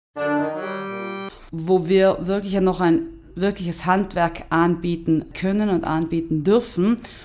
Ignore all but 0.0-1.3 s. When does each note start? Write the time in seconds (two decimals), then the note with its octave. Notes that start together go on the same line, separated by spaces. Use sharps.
0.17 F#2 D3 D4
0.39 D#3 D#4
0.51 D#3 F#3
0.61 G3 G4
0.84 A#2